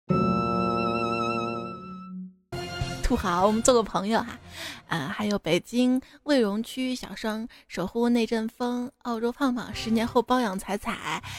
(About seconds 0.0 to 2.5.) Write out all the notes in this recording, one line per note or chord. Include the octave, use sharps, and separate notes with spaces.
F1 D2 A#2 F#3 E6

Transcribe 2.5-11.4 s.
土豪，我们做个朋友哈。还有北京卫荣区小生守护那阵风，澳洲胖胖十年后包养彩彩，